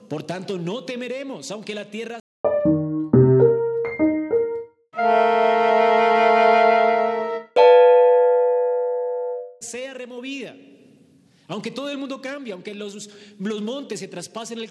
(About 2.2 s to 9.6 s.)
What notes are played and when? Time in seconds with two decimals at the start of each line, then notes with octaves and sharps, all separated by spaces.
2.44 D5
2.65 D#3
3.13 C3
3.40 A#4
3.85 C7
3.99 D#4
4.31 A#4
4.98 A3 A#4 E5 F5
7.56 B4 D5 F5 A5